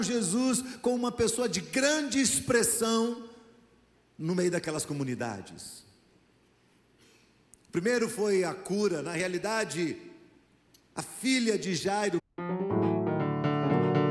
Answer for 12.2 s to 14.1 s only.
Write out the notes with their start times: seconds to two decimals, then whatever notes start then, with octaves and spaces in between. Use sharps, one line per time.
12.38 F3
12.49 F#3
12.60 G3
12.70 A2 F#3 G#3 A3
12.82 E3
13.07 D#3
13.20 D3
13.44 D3
13.63 C#3
13.70 A#2 D3 F#3 A#3
13.95 D3